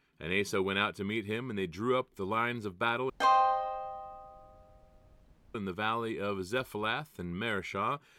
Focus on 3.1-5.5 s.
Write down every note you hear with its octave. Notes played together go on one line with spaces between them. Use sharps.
C5 D#5 G5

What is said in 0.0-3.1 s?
And Asa went out to meet him, and they drew up the lines of battle